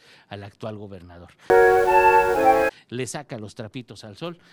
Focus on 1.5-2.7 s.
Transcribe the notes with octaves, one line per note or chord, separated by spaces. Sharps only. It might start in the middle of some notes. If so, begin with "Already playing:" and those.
Already playing: F#4 A#4 C#5
F#4 A#4 C#5 A5
C#4 E4 A4 C5 G#5
G5
G#5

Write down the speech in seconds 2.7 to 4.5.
Le saca los trapitos al sol.